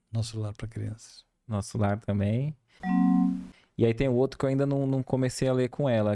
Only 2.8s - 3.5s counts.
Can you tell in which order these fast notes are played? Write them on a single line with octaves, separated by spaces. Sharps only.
F#3 A#3 C4